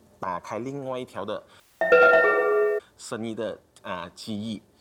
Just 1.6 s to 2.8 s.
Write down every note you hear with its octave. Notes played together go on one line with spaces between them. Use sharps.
E5
B4
E5
E5
G#4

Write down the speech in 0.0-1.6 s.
打开另外一条的